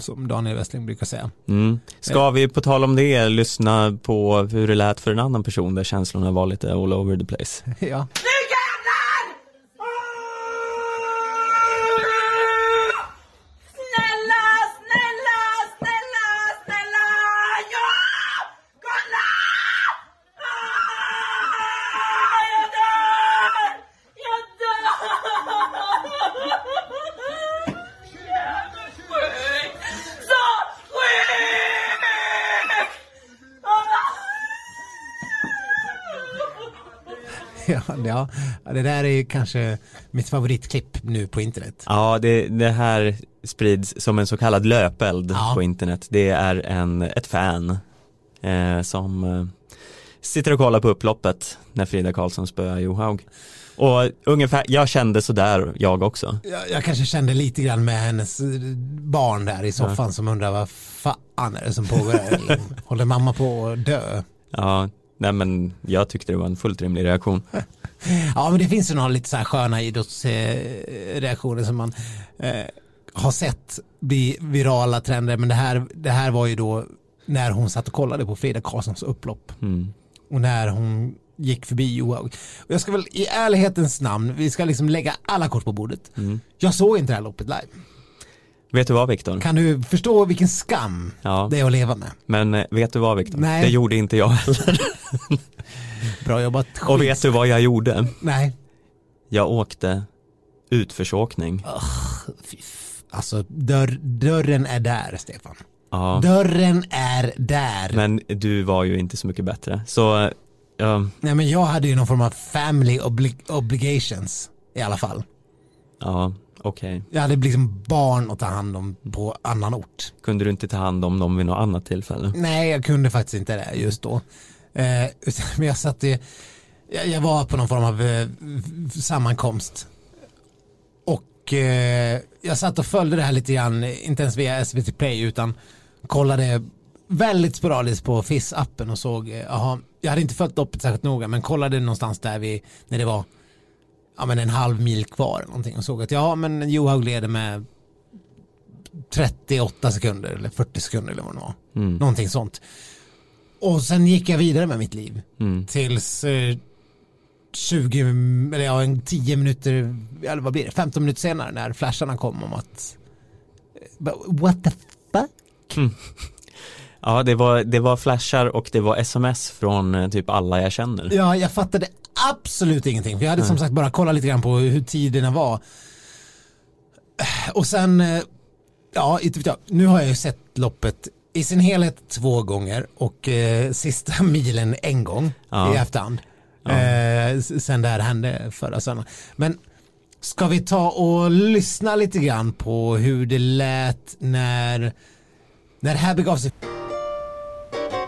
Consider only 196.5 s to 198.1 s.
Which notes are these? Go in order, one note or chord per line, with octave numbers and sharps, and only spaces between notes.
A#2 D#3 G3 G4 A#4
D5 F5
D4 E4 F4 G4 A#4 C#5
G#3 C#4 F#4 C5 C#5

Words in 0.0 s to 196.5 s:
Som Daniel Westling brukar säga. Mm. Ska vi på tal om det lyssna på hur det lät för en annan person där känslorna var lite all over the place? ja. Ja, ja, det där är kanske mitt favoritklipp nu på internet. Ja, det, det här sprids som en så kallad löpeld Ja. på internet. Det är en, ett fan eh, som eh, sitter och kollar på upploppet när Frida Karlsson spöar Johaug. Och ungefär, jag kände sådär jag också. Jag, jag kanske kände lite grann med hennes eh, barn där i soffan som undrar vad fan är det som pågår? Håller mamma på att dö? Ja, nej men jag tyckte det var en fullt rimlig reaktion. Ja men det finns ju några lite så här sköna idrottsreaktioner som man eh, har sett bli virala trender men det här, det här var ju då när hon satt och kollade på Frida Karlssons upplopp Mm. och när hon gick förbi Johaug. Och jag ska väl i ärlighetens namn, vi ska liksom lägga alla kort på bordet. Mm. Jag såg inte det här loppet live. Vet du vad Viktor? Kan du förstå vilken skam Ja, det är att leva med? men eh, vet du vad Viktor? Nej. Det gjorde inte jag heller. Bra jobbat. Och vet du vad jag gjorde? Nej. Jag åkte utförsåkning. F- Alltså dörr, dörren är där Stefan. Ja, Dörren är där. men du var ju inte så mycket bättre. Så, ja, Nej men jag hade ju någon form av family obli- obligations i alla fall. ja okej. Jag hade liksom barn att ta hand om på annan ort. Kunde du inte ta hand om dem vid något annat tillfälle? Nej jag kunde faktiskt inte det just då. Eh, men jag satt ju, jag, var på någon form av eh, sammankomst. Och eh, jag satt och följde det här lite grann, inte ens via SVT Play utan kollade väldigt sporadiskt på FIS-appen och såg, jaha, jag hade inte följt loppet särskilt noga men kollade någonstans där vi, när det var ja, men en halv mil kvar eller någonting och såg att ja men Johaug leder med 38 sekunder eller 40 sekunder eller vad det var. Mm. Någonting sånt. Och sen gick jag vidare med mitt liv Mm. tills eh, 20, eller ja, en 10 minuter, eller vad blir det, 15 minuter senare när flasharna kom om att eh, what the fuck? Ja, det var, det var flashar och det var sms från eh, typ alla jag känner. Ja, jag fattade absolut ingenting. För jag hade som sagt bara kollat lite grann på hur tiderna var. Och sen, eh, ja. Nu har jag ju sett loppet i sin helhet två gånger och eh, sista milen en gång Ja. i efterhand. Ja. Eh, sen det här hände förra söndagen. Men ska vi ta och lyssna lite grann på hur det lät när, när det här begav sig?